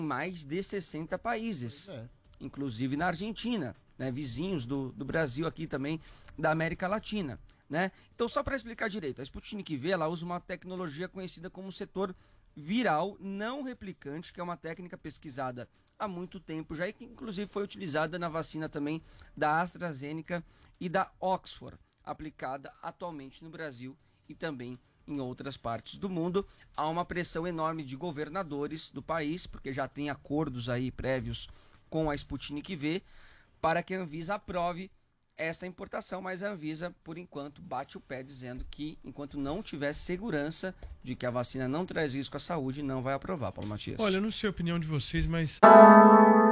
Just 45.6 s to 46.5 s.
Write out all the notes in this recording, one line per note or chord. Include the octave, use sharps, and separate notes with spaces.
G#3 A3 B3 A4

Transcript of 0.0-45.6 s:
mais de 60 países, inclusive na Argentina, né, vizinhos do, do Brasil aqui também da América Latina. Né? Então, só para explicar direito, a Sputnik V ela usa uma tecnologia conhecida como setor viral não replicante, que é uma técnica pesquisada há muito tempo já e que inclusive foi utilizada na vacina também da AstraZeneca e da Oxford, aplicada atualmente no Brasil e também em outras partes do mundo. Há uma pressão enorme de governadores do país, porque já tem acordos aí prévios com a Sputnik V, para que a Anvisa aprove esta importação, mas a Anvisa, por enquanto, bate o pé dizendo que, enquanto não tiver segurança de que a vacina não traz risco à saúde, não vai aprovar, Paulo Matias. Olha, eu não sei a opinião de vocês, mas